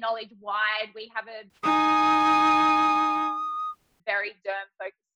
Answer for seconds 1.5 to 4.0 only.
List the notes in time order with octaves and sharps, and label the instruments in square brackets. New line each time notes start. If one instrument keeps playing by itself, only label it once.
[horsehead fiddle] D#4 G#5 [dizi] D#6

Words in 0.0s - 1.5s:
knowledge wide. We have a